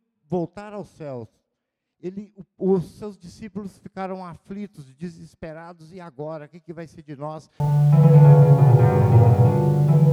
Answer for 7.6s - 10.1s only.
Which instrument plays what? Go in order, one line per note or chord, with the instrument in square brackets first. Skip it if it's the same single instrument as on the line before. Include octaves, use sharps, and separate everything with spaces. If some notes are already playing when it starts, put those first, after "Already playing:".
Already playing: [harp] D3
E3
E3
D3
C#3
C#3
B2
A#2
F#2
G2
G2
A#2
B2
C#3
D3
E3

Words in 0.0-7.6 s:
voltar aos céus, ele, os seus discípulos ficaram aflitos, desesperados, e agora? O que, que vai ser de nós?